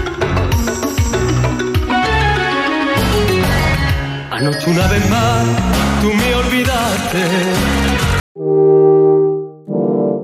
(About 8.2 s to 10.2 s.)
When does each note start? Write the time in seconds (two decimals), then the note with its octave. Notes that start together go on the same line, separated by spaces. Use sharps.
8.38 D#3 G4
9.69 D3 E3 F3 G3 A#3